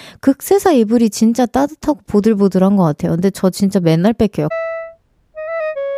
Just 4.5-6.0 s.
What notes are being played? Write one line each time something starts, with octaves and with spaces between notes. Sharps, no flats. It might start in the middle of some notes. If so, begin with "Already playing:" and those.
Already playing: E5
D#5
E5
D#5
C#5